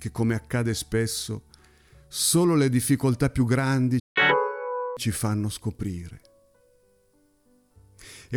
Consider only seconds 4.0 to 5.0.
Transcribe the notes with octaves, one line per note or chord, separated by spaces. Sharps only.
D3 F#3 C#4 F#4 A4 C#5
G#4 B4